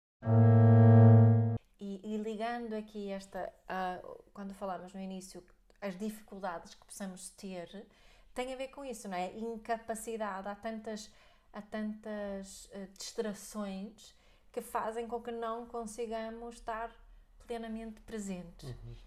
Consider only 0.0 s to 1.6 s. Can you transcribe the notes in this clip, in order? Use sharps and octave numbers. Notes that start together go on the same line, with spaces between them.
A2 A#3